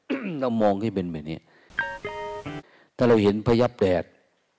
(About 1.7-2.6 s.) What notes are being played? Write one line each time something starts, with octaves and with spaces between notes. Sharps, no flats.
C#5 A#5 G6
G#4 D#5 A#5
D3 E3 D4 G4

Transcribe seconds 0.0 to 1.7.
เรามองให้เป็นแบบนี้